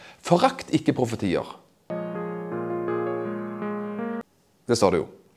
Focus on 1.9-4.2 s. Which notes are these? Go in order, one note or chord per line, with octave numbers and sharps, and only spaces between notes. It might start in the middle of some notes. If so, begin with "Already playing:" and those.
Already playing: A#2 F3 G#3 C#5 D#5
F3 G#4
A#2 F4
F4
A#2 G#4
C#5
G#3
G#3
A#3